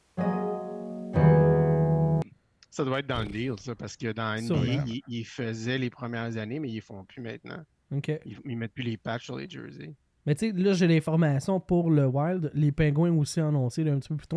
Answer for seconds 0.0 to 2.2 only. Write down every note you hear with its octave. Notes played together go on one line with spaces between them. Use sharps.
F#3 G#3 A#3 D#5
E2 D#3 F#3 G3